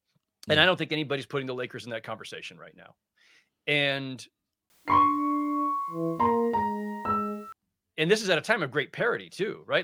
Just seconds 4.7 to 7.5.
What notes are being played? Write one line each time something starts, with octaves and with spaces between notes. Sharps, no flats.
D4 C6 C#6 C7
E3
A#3 A#5 C6
G#3 A#5
G#3 E6